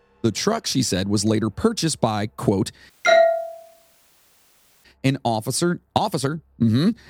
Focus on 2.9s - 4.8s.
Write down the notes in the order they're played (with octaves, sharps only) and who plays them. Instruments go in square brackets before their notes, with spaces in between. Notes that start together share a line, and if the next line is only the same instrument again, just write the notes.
[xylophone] E5 F5 F6 C7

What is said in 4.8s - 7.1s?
an officer, officer mm-hmm,